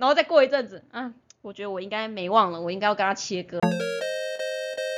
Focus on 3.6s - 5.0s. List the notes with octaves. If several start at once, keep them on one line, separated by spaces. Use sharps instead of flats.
F3 A3 C#5
C5
A#4 C#5
C5 D#5
C5 D#5
C5 D#5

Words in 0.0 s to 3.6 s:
然后再过一阵子，啊，我觉得我应该没忘了，我应该要跟他切割。